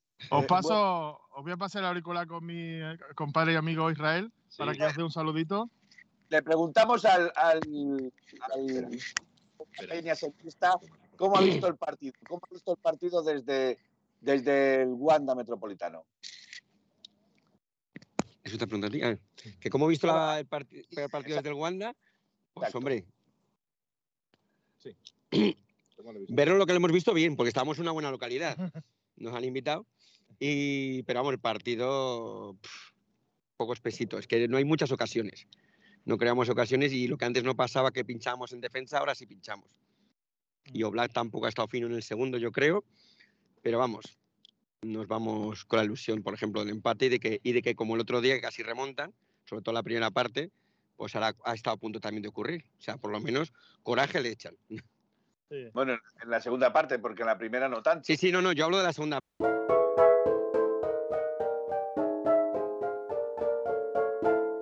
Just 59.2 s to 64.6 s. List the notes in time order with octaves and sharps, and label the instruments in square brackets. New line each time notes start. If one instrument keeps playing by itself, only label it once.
[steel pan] E4 A4 C#5 F5 A#5
G#4 B4 E5 G#5 C#6
G#4 B4 E5 G#5 C#6
E4 A4 C5
E4 A4 C5
A#4 D#5 F#5
A#4 D#5 F#5
A#4 D5 G5
A#4 D5 G5
D#4 G#4 C#5 E5 A5
D#4 G#4 C#5 E5 A5
G#4 C5 F5
G#4 C5 F5
A#4 D5 F#5 A5
A#4 D5 F#5 A5
A4 C#5 F5
A4 C#5 F5
E4 A4 C5 F5 A5